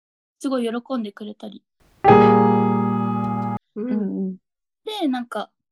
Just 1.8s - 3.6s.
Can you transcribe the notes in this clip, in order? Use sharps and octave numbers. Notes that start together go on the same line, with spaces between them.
G4
A#2 G3 A#3 G#4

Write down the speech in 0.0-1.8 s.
すごい喜んでくれたり。